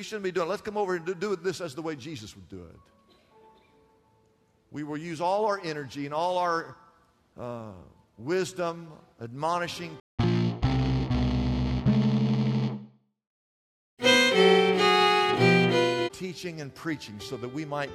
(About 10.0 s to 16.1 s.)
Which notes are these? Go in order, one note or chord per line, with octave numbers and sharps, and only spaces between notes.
A#2 F3
B1 C3
C2 B2
C3 G#3 A3
B3 B4 C5
F#3 G4 A4
F#4 G#4
B2 F3 G4
F4 B4